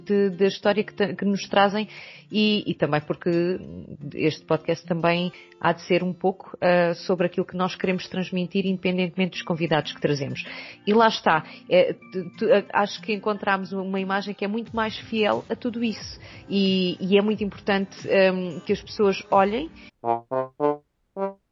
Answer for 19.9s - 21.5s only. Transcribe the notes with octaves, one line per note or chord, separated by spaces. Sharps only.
A#2
C3
D3
G3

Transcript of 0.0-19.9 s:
da história que, que, nos trazem e, e, também porque este podcast também há de ser um pouco uh, sobre aquilo que nós queremos transmitir, independentemente dos convidados que trazemos. E lá está. É, tu, tu, acho que encontramos uma imagem que é muito mais fiel a tudo isso. E, e é muito importante um, que as pessoas olhem